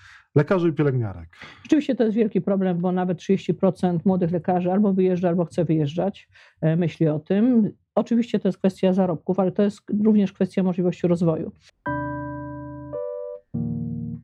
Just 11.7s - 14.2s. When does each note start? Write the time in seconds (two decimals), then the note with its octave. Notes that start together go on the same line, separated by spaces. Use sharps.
11.86 D#2 C3 D4 D5 B5 G6
12.93 B4 D5
13.54 E2 A#2 D#3 F3 A#3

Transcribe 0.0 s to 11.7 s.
lekarzy i pielęgniarek. Rzeczywiście to jest wielki problem, bo nawet 30% młodych lekarzy albo wyjeżdża, albo chce wyjeżdżać, e, myśli o tym. Oczywiście to jest kwestia zarobków, ale to jest również kwestia możliwości rozwoju.